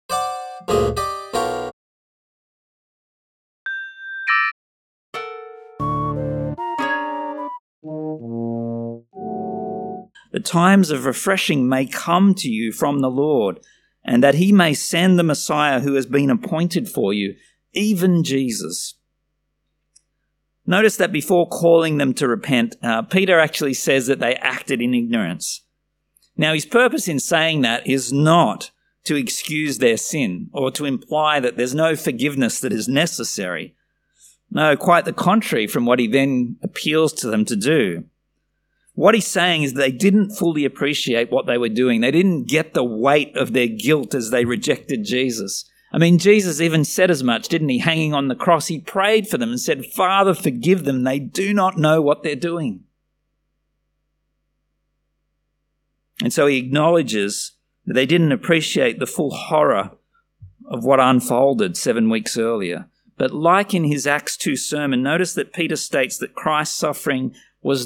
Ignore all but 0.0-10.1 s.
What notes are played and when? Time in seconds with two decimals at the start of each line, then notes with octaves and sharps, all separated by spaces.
0.10 C5 D5 F#5 D6
0.68 D2 G2 A#2 C4 G#4 D#5
0.97 G4 D5 D#5
1.34 B1 B2 F4 A#4 C#5 G5
3.66 G6
4.27 D6 E6 A6 A#6 D7 D#7
5.14 A4 A#4 F#5
5.80 D2 A2 D3 C#6
6.16 C5
6.58 F4 A#5
6.78 C#4 D4 G#4 C#5
7.38 B5
7.85 D#3
8.20 A#2
9.16 G#1 A2 F#3 A3 G4 F#5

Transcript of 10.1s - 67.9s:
The times of refreshing may come to you from the Lord and that he may send the Messiah who has been appointed for you, even Jesus. Notice that before calling them to repent, uh, Peter actually says that they acted in ignorance. Now, his purpose in saying that is not to excuse their sin or to imply that there's no forgiveness that is necessary. No, quite the contrary from what he then appeals to them to do. What he's saying is they didn't fully appreciate what they were doing. They didn't get the weight of their guilt as they rejected Jesus. I mean, Jesus even said as much, didn't he? Hanging on the cross, he prayed for them and said, Father, forgive them. They do not know what they're doing. And so he acknowledges that they didn't appreciate the full horror of what unfolded seven weeks earlier. But like in his Acts 2 sermon, notice that Peter states that Christ's suffering was